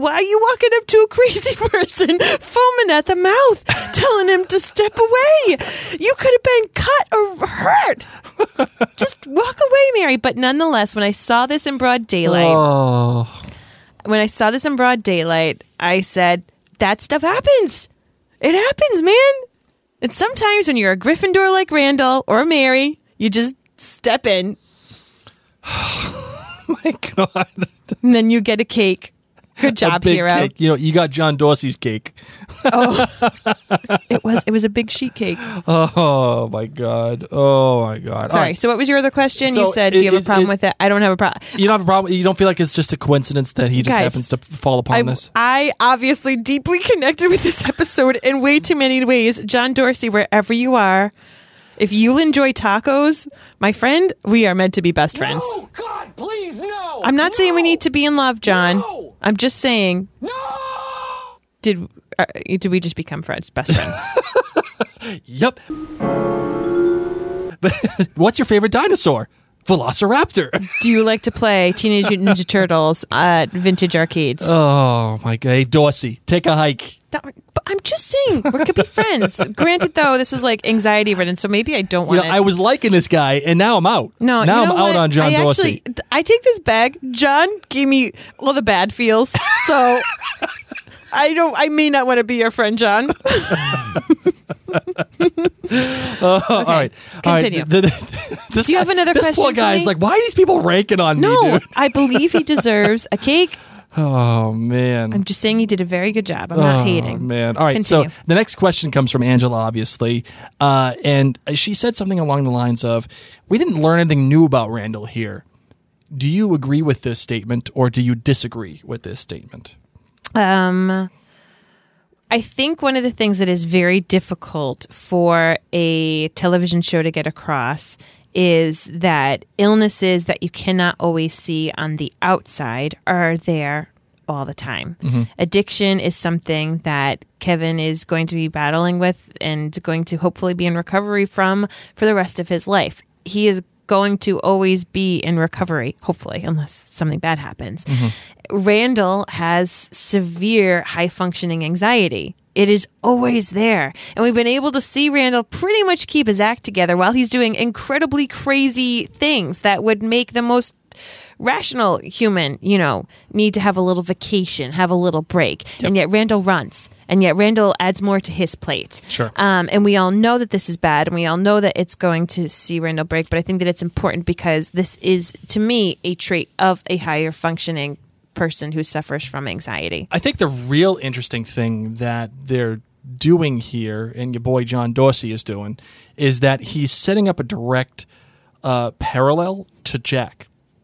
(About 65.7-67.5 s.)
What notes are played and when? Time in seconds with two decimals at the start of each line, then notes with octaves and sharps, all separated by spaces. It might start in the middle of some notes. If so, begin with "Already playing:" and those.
Already playing: D#4
66.00 C#2 C3 F3 A3 C#4
66.43 D4
66.53 E4
66.64 F4
66.75 F4
66.85 F#4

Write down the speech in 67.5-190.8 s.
But what's your favorite dinosaur? Velociraptor. Do you like to play Teenage Mutant Ninja Turtles at vintage arcades? oh my God. Hey, Dorsey, take a hike. Don't- but I'm just saying we could be friends. Granted, though, this was like anxiety ridden, so maybe I don't You want know, to. I was liking this guy, and now I'm out. No, now you know I'm out on John I Dorsey. Actually, I take this back. John gave me all the bad feels, so I don't. I may not want to be your friend, John. All right. All right. continue. The- the- this Do you guy- have another this question poor for guy is me? like, why are these people ranking on me, No, dude? I believe he deserves a cake. Oh man. I'm just saying he did a very good job. I'm not Oh, hating. man. All right. So the next question comes from Angela, obviously. Uh, and she said something along the lines of We didn't learn anything new about Randall here. Do you agree with this statement or do you disagree with this statement? Um, I think one of the things that is very difficult for a television show to get across is that illnesses that you cannot always see on the outside are there all the time. Addiction is something that Kevin is going to be battling with and going to hopefully be in recovery from for the rest of his life. He is going to always be in recovery, hopefully, unless something bad happens. Randall has severe high functioning anxiety. It is always there. And we've been able to see Randall pretty much keep his act together while he's doing incredibly crazy things that would make the most rational human, you know, need to have a little vacation, have a little break. And yet Randall runs. And yet Randall adds more to his plate. Sure. Um, and we all know that this is bad and we all know that it's going to see Randall break. But I think that it's important because this is, to me, a trait of a higher functioning person who suffers from anxiety. I think the real interesting thing that they're doing here, and your boy John Dorsey is doing, is that he's setting up a direct uh, parallel to Jack